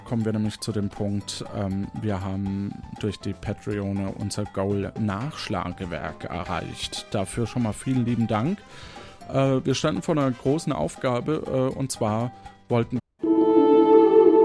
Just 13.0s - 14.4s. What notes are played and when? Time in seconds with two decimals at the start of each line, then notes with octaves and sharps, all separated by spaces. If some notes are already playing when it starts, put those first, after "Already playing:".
13.23 E4 A4
13.41 E4
13.58 D4
13.75 E4
13.93 G4
14.16 F4
14.27 E4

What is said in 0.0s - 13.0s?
kommen wir nämlich zu dem Punkt, ähm, wir haben durch die Patreone unser Goal Nachschlagewerk erreicht. Dafür schon mal vielen lieben Dank. Äh, wir standen vor einer großen Aufgabe äh, und zwar wollten